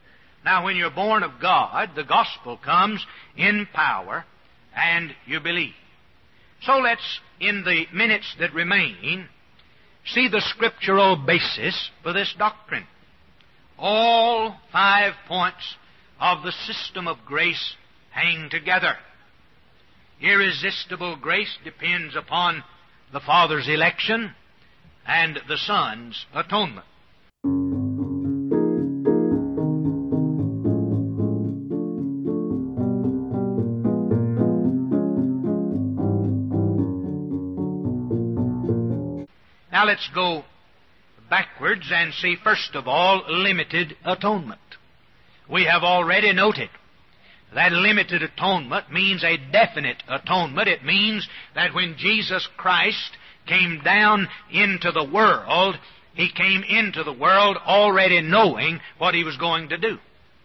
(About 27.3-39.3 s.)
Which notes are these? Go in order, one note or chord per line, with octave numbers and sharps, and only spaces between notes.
F#2 C#3
G#1
F#2 C#3
C#3
F3 A#3 D#4 G#4
C#3
F3 A#3 D#4 G#4
C#2
C3 D#3
C#2
C3 D#3
A1
A2 F3 G#3 C#4
A1
A2 F3 G#3 C#4
C#3
F3 A3 D4
C#3
F3 A3 D4
C2
B2 G3
C2
B2 G3
A#2
F3 G#3 B3
A#2
F3 G#3 B3
C3
F3 G#3 C#4
C3
F3 G#3 C#4
G#1
G#2 E3 G3
G#1
G#2 E3 G3
F#2
D3 F#3
F#2
D3 F#3
B1
A#2 F3
B1
F3
A#2
E1